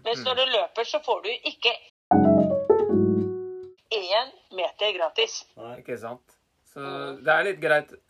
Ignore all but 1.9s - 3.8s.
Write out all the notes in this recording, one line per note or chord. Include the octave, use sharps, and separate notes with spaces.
F#2 C#3 G#3 D#4 F#5
E5
D#5
C#5
A4
G#4
G#2 F#3 A3 E4 F#4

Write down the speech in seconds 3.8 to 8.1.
én meter gratis. Nei. Ikke sant? Så det er litt greit